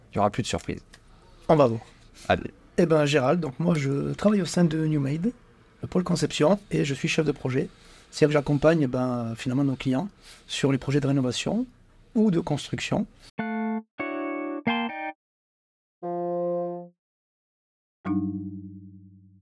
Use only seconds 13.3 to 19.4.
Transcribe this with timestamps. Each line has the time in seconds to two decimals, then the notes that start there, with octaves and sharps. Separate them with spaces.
13.39 A3 F5 F#6
13.99 D4 E4 F#4 C#5
14.67 A#3 F5 G5 A5 C6
14.89 D#4 D5 G5
16.03 F3
18.05 G2 F#3 G3 D4 D#4